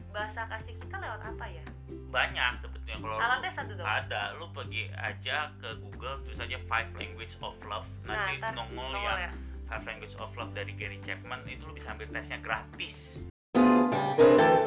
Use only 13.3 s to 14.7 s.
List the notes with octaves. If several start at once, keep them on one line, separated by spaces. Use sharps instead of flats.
D2 B3 F4 G#4 C5 A5
C#3 G3
C3 C4 D4 G#4 A#4 B4
D2 E3 A4 G5 A5